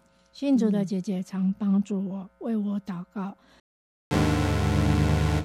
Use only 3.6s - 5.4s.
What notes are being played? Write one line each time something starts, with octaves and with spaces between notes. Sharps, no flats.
D#2 G#2 D3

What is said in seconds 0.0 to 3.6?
信主的姐姐常帮助我，为我祷告，